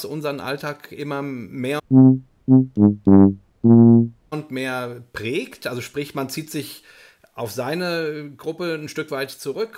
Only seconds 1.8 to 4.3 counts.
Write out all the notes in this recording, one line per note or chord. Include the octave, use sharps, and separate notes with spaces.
C3
C3
G#2
G2
A#2